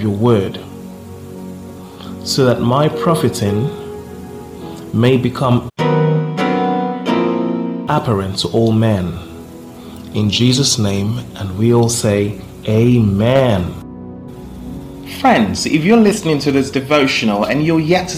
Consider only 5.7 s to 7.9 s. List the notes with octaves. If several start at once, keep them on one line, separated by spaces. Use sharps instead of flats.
D#3 F#3 B3 C4 A#4 B4
F#3 G3 B3 C4 D4 A#4
F3 A#3 C4 E4 A#4 D#5